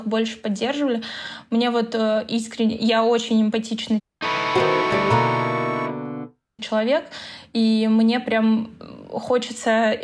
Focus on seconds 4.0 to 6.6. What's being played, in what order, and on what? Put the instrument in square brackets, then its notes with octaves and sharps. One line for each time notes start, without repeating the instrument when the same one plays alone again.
[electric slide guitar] D#4 E4 B4 [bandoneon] A4 C#6
[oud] D#3 B3 C5 [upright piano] F#4
[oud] D2 G3 D5
[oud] B2 D3 A#3 [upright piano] A#5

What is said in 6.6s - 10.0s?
человек, и мне прям хочется